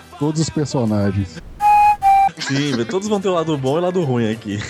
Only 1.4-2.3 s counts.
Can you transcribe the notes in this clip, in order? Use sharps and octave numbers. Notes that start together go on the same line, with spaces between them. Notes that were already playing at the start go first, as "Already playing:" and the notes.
G#5
G5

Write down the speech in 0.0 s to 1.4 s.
todos os personagens.